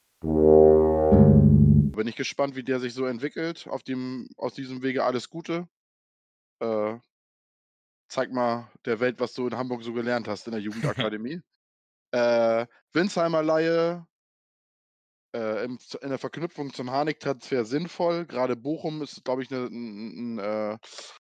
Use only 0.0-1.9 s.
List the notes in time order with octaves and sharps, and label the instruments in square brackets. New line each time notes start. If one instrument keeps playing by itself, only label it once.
[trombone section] D#2
[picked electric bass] D2 G2 G#3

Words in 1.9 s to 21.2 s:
bin ich gespannt, wie der sich so entwickelt. Auf dem, aus diesem Wege alles Gute. Äh, zeig mal der Welt, was du in Hamburg so gelernt hast in der Jugendakademie. äh, Winsheimer Laie äh, in der Verknüpfung zum Harnik-Transfer sinnvoll. Gerade Bochum ist, glaube ich, ne, ein, ein,